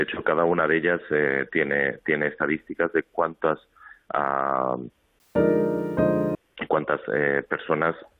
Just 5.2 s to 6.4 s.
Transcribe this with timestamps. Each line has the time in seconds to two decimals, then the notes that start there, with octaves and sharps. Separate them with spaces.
5.35 D3 F3 G#3 D#4 A#4 D5
5.97 D3 F3 G#3 D#4 C5 D#5